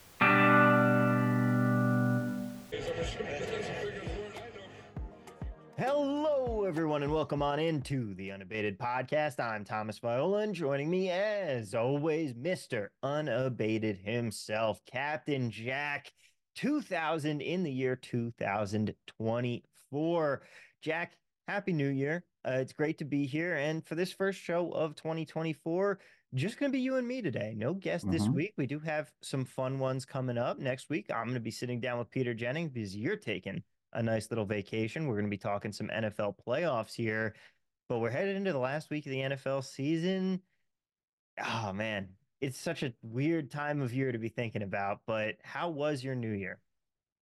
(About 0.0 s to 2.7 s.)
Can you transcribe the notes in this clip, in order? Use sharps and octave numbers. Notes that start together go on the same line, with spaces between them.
B2 G3 D4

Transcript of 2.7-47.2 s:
Hello, everyone, and welcome on into the Unabated Podcast. I'm Thomas Viola, and joining me, as always, Mr. Unabated himself, Captain Jack. 2000 in the year 2024. Jack, Happy New Year. Uh, it's great to be here. And for this first show of 2024, just going to be you and me today. No guest this Mhm. week. We do have some fun ones coming up next week. I'm going to be sitting down with Peter Jennings because you're taking a nice little vacation. We're going to be talking some NFL playoffs here, but we're headed into the last week of the NFL season. Oh, man. It's such a weird time of year to be thinking about, but how was your new year?